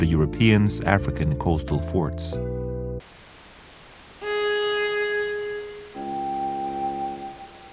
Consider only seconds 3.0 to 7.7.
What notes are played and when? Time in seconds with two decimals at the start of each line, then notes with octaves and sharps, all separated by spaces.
4.24 G#4
5.95 C#2 G5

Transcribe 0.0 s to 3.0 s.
the Europeans' African coastal forts.